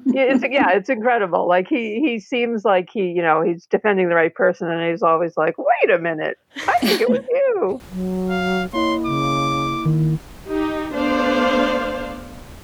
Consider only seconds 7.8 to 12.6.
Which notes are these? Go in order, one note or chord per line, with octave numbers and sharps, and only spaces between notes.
F#3
F5
A#3 E4 C#5 D#5 C6
C#3 D6
D#3
D#4 G4
A3 B3 D4 C5 D5 F5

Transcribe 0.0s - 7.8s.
It's yeah, it's incredible. Like he he seems like he you know he's defending the right person, and he's always like, wait a minute, I think it was you.